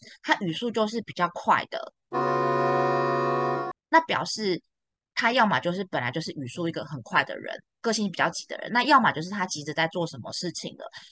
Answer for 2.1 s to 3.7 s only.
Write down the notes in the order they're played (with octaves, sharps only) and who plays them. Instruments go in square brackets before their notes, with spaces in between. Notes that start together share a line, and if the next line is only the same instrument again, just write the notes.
[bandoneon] C#3 B3 F4 F#4